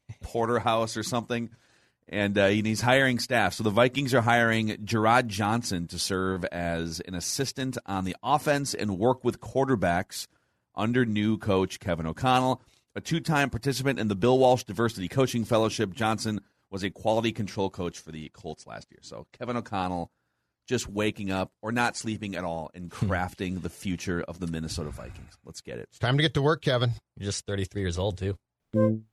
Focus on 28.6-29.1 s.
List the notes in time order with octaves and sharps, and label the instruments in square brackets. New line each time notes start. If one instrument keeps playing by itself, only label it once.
[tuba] A2 [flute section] C5